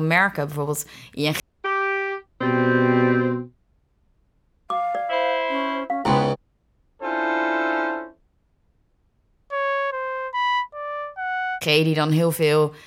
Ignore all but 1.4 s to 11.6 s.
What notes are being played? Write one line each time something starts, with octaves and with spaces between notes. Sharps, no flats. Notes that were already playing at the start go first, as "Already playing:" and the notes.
G4
B2 G3 C4
F5 D6
D5
E4 C5
C#4
C#4 F5
C#2 G#2 B3 E4 C#5 G5 C6
C#4 D4 E4 F4 A4 C5
C#5
C5
B5
D5
F#5